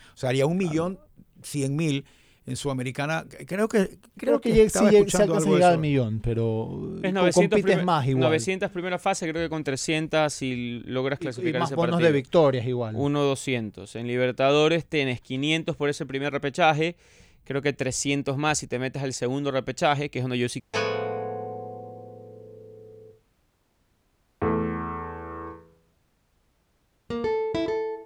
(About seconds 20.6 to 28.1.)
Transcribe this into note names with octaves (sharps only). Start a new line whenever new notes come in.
A2 F3 G#3 B3 F#4 G#5
E2 A3
A#3
A4
E4
A4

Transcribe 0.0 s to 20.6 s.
O sea, haría un millón 100 mil en Sudamericana. Creo que Creo que, estaba sí, se llegar al millón, pero Es co- 900, compites primer- más igual. 900 primera fase, creo que con 300 si logras Y- y, clasificar más ese bonos partido. de victorias igual. 1-200. En Libertadores tenés 500 por ese primer repechaje. Creo que 300 más si te metes al segundo repechaje, que es donde yo sí